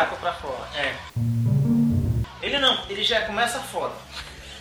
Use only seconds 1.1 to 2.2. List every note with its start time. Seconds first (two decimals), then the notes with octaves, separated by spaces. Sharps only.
1.16 A#2
1.46 C#3 G3
1.65 D3 A#3
1.90 E1 G2 C3
2.02 C2 A#2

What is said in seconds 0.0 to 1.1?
Fraco pra forte. É.